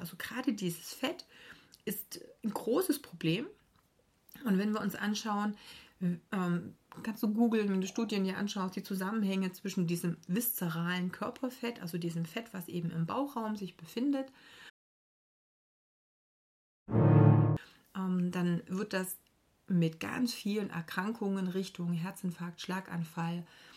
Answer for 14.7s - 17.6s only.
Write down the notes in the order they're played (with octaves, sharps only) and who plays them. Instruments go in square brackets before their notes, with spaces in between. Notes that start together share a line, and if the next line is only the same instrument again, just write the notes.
[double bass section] A2 D3 D#3 F3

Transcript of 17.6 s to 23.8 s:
ähm, dann wird das mit ganz vielen Erkrankungen Richtung Herzinfarkt, Schlaganfall,